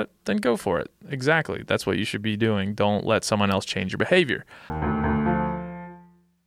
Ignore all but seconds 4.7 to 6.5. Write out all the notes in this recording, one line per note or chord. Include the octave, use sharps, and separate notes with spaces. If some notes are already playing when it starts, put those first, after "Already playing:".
Already playing: D#2
D2
D2
F3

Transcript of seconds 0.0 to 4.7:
it. Then go for it. Exactly, that's what you should be doing. Don't let someone else change your behavior.